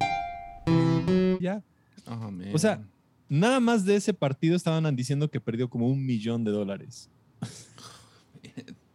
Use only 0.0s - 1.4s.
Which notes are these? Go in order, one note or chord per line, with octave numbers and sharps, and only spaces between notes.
F5 G5
C3 E3
F#3